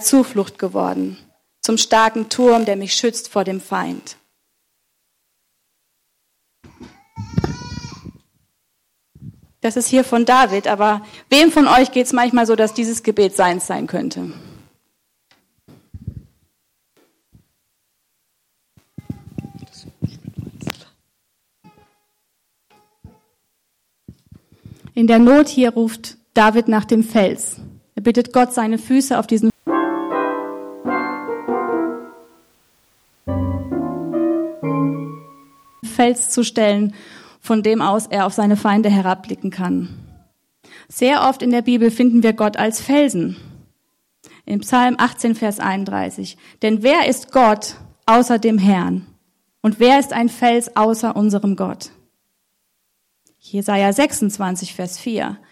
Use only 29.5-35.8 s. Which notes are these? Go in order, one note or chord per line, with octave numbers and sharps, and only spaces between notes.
D4 E4 F4 G4 C5 C#5
D4 G4 B4 C5 D#5 E5
B3 D4 F#4 C5 F5
A#4
B3 F4 G4 A#4
E4 A#4
C#2 F#2 C4 C#5 D5 B5
E3 B3 C#4 D4 E4 F4
E4 F4 D5 D#5
D#3 C#4 A4 A#4 C6 D7
C#6